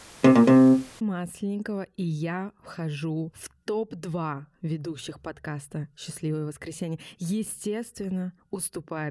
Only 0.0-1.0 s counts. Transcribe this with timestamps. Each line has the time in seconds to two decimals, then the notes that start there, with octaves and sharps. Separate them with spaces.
0.24 C3
0.35 A#2
0.47 C3